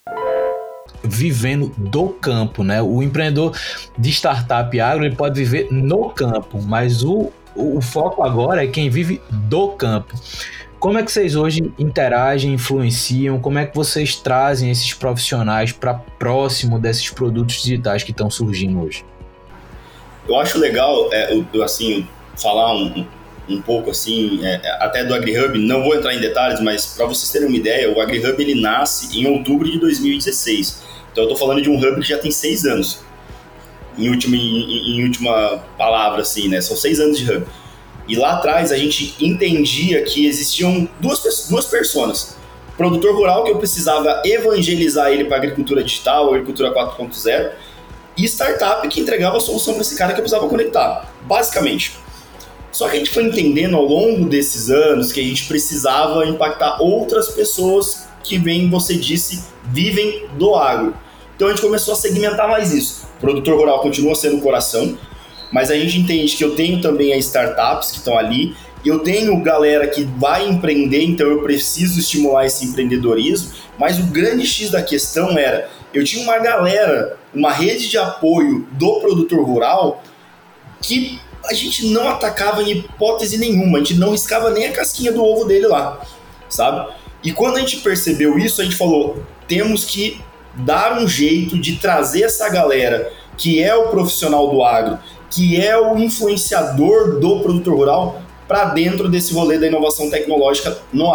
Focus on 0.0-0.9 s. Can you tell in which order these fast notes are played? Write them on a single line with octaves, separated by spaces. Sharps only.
F5 A4 B5 C5 E5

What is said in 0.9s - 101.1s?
vivendo do campo, né? O empreendedor de startup agro ele pode viver no campo, mas o, o foco agora é quem vive do campo. Como é que vocês hoje interagem, influenciam? Como é que vocês trazem esses profissionais para próximo desses produtos digitais que estão surgindo hoje? Eu acho legal, é, assim, falar um, um pouco assim, é, é até do AgriHub, não vou entrar em detalhes, mas para vocês terem uma ideia, o AgriHub ele nasce em outubro de 2016. Então eu estou falando de um hub que já tem seis anos. Em última, em, em última palavra, assim, né? São seis anos de hub. E lá atrás a gente entendia que existiam duas, duas personas. Produtor rural, que eu precisava evangelizar ele para agricultura digital, agricultura 4.0, e startup que entregava a solução para esse cara que eu precisava conectar. Basicamente. Só que a gente foi entendendo ao longo desses anos que a gente precisava impactar outras pessoas que, bem você disse, vivem do agro. Então a gente começou a segmentar mais isso. O produtor rural continua sendo o coração, mas a gente entende que eu tenho também as startups que estão ali, eu tenho galera que vai empreender, então eu preciso estimular esse empreendedorismo, mas o grande X da questão era, eu tinha uma galera, uma rede de apoio do produtor rural que a gente não atacava em hipótese nenhuma, a gente não riscava nem a casquinha do ovo dele lá, sabe? E quando a gente percebeu isso, a gente falou: temos que dar um jeito de trazer essa galera que é o profissional do agro, que é o influenciador do produtor rural, para dentro desse rolê da inovação tecnológica no